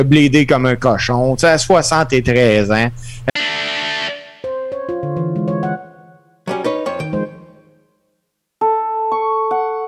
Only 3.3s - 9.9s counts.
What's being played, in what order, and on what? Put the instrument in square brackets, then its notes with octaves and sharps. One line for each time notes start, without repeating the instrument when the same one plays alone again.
[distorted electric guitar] A3 D4
[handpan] C5
C#5
F4
D3
E3
G#3
C#5
F#5
[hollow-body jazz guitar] F#3 G3 C#4
D#4 B4 C#5
F2 C#5
[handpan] D#3 [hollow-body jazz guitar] G5
[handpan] F3 G#3 C5
[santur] A4
C#6
F#5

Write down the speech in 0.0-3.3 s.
a blédé comme un cochon. Tu sais, à 73 ans, à